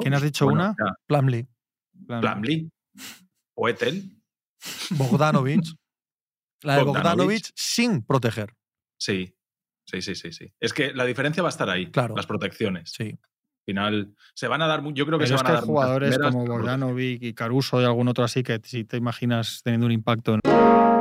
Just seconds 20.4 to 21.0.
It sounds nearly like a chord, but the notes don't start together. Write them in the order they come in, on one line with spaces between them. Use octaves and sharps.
C#4 G#3 A#3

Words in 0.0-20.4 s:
¿Quién has dicho Bueno, una? ya, Plumlee, Plumlee o Ethel. Bogdanovich. La de Bogdanovic. Bogdanovich sin proteger. Sí, sí, sí, sí, sí. Es que la diferencia va a estar ahí, Claro. las protecciones. Sí. Al final, se van a dar, yo creo que Pero se es van que a dar jugadores como. Bogdanovic y Caruso y algún otro así que si te imaginas teniendo un impacto en